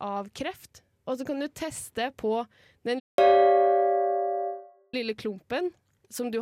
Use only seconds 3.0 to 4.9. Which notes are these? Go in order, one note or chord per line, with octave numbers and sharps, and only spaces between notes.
G4 C#5 D5 F5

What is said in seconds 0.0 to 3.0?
av kreft. Og så kan du teste på den